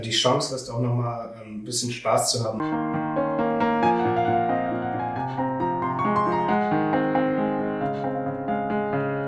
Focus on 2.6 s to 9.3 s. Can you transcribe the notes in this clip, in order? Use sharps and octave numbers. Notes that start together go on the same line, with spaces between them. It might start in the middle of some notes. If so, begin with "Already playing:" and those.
Already playing: D#3 C6
A#3
D#3
C#4
A#3
A#3
F3 G#5
F#5
A#2
F5
A#2 F#5
F5
C4 D#5
F5
A#2
F#5
A#2
G#5
C3 G#5
C4 A#5
F3 A#5
C3 C6
C#6
G#3
C6
F3
A#5
G#3 F#5
D#3
C4
C4
G#3
G#3
C#3 F5
C4
F5
C#3
G#3 F5
G#3
C#3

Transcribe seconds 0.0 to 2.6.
die Chance hast, auch nochmal ähm, ein bisschen Spaß zu haben,